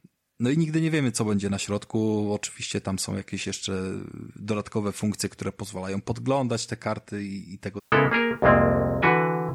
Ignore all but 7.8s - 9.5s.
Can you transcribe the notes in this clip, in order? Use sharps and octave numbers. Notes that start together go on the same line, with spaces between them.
C#3 G#3 B3 E4 A4 A#4
A#3 G#4 A#4
C2 F2 A#2 G#3 A#3 C4
D3 E3 F#4 B4 G#5